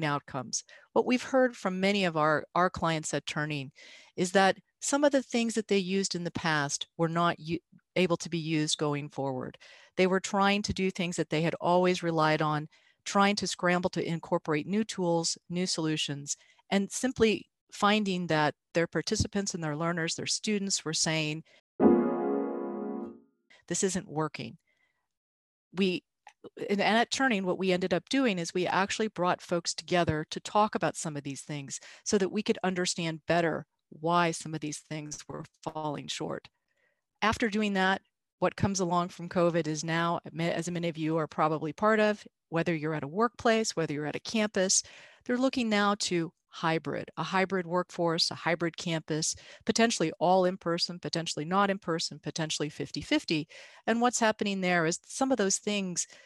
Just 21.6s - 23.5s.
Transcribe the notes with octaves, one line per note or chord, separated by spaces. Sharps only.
F3 G#3 A#3 B3 C#4 F4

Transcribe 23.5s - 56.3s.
this isn't working. We and at Turning, what we ended up doing is we actually brought folks together to talk about some of these things so that we could understand better why some of these things were falling short. After doing that, what comes along from COVID is now, as many of you are probably part of, whether you're at a workplace, whether you're at a campus, they're looking now to hybrid, a hybrid workforce, a hybrid campus, potentially all in person, potentially not in person, potentially 50 50. And what's happening there is some of those things